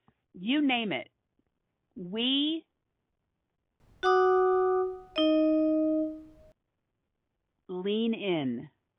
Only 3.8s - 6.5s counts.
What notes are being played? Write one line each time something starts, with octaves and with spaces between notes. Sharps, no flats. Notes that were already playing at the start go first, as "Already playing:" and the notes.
F#4 F#5 D6 D#6
D#4 D#5